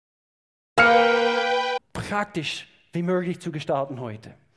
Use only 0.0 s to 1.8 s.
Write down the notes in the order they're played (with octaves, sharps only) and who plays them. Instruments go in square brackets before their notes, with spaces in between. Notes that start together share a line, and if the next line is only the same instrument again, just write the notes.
[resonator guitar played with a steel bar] A#3 [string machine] B4 G5 [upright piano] F5 F6 C#7